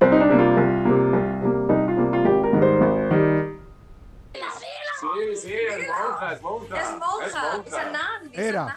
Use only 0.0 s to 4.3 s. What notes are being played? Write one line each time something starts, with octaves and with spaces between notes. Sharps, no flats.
C2 C4
D#4
D4
C3 G3 A#3
F4
C2
C3 G3 A#3
C2
C3 G3 A#3
C2 D#4
F4
C3 G3 A#3
F4
G#1 G4
A#4
G#2 D#3 G3
C5
G#1
D#3 G3